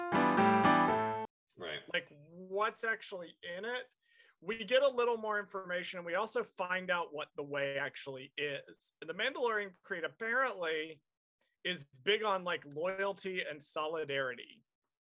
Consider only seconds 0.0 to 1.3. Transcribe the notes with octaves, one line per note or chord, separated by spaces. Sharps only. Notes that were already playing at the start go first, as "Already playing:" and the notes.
Already playing: F4
E3 G3 B3 D4
A2 G3 G4
E3 G3 B3 D4
A2 A3 A4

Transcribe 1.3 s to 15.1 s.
right. Like what's actually in it. We get a little more information and we also find out what the way actually is. The Mandalorian Creed apparently is big on like loyalty and solidarity,